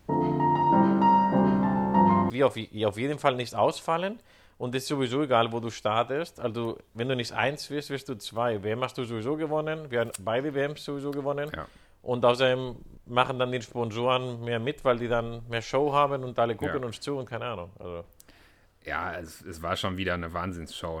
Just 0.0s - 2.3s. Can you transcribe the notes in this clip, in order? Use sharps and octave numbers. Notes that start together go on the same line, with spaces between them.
F2 D3 F3 A3 C4 A#5
A#5
A#5
A2 G3 C4
A#5
D2 C3 G3 C4
A5
G2 F3 C4 A#5
C6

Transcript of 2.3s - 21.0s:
wir auf, auf jeden Fall nicht ausfallen und es ist sowieso egal, wo du startest. Also, wenn du nicht eins wirst, wirst du zwei. WM hast du sowieso gewonnen, wir haben beide WMs sowieso gewonnen. Ja. Und außerdem machen dann die Sponsoren mehr mit, weil die dann mehr Show haben und alle gucken ja. uns zu und keine Ahnung. Also ja, es, es, war schon wieder eine Wahnsinnsshow.